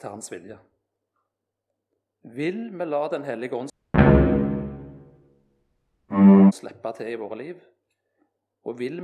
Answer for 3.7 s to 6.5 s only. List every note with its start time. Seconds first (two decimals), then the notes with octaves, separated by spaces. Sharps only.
3.94 G#1 C#2
6.12 G2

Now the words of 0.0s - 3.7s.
til Hans vilje? Vil vi la Den hellige ånd